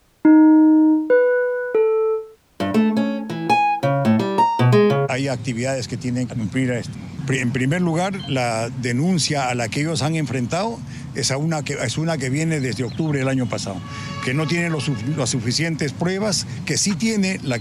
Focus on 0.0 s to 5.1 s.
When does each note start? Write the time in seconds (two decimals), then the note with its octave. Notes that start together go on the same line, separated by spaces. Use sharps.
0.25 D#4
1.10 B4
1.75 A4
2.60 G2
2.74 A3
2.97 C#4
3.30 E3
3.49 G#5
3.83 C#3
4.05 A2
4.19 G3
4.38 A#5
4.59 B2
4.72 G#3
4.90 C#3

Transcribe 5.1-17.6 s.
hay actividades que tienen que cumplir esto. En primer lugar, la denuncia a la que ellos han enfrentado es una que, es una que viene desde octubre del año pasado, que no tiene los, las suficientes pruebas, que sí tiene la